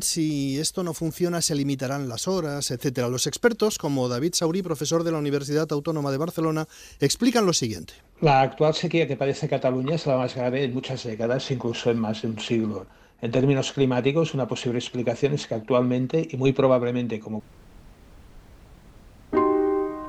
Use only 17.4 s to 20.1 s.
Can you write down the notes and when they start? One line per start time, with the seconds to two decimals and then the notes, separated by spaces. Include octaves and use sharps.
19.33 D#4 F#4 G4 C6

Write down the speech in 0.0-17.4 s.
Si esto no funciona, se limitarán las horas, etcétera. Los expertos, como David Saurí, profesor de la Universidad Autónoma de Barcelona, explican lo siguiente. La actual sequía que padece Cataluña es la más grave en muchas décadas, incluso en más de un siglo. En términos climáticos, una posible explicación es que actualmente, y muy probablemente como